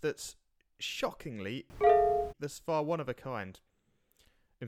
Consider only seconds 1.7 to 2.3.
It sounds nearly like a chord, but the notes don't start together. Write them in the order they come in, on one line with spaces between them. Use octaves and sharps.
G#4 F5 A4 E5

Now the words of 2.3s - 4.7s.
thus far one of a kind. In